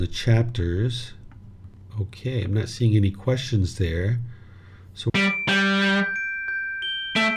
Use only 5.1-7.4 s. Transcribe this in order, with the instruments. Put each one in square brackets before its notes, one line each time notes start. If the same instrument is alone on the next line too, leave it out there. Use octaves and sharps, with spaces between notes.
[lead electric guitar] G3 [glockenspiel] D7
[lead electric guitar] G3 [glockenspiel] G6
[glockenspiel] G6
D7
G6
G7
[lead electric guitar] A3 [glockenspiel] D7